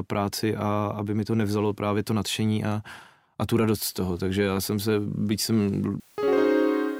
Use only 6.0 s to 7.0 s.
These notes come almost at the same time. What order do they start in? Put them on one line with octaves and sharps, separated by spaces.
G#4 C#4 F#4 C5 D#4